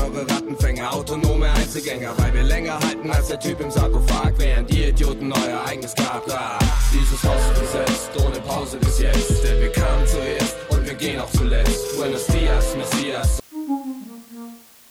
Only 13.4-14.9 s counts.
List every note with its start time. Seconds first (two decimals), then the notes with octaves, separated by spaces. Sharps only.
13.51 D#4
13.66 C#4
13.81 C4
14.00 G#3
14.05 A#3
14.29 A#3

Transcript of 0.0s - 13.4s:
eure Rattenfänger, autonome Einzelgänger, weil wir länger halten als der Typ im Sarkophag, während ihr Idioten euer eigenes Grab ragt. Dieses Haus ist besetzt, ohne Pause bis jetzt, denn wir kamen zuerst und wir gehen auch zuletzt. Buenos Dias, Messias,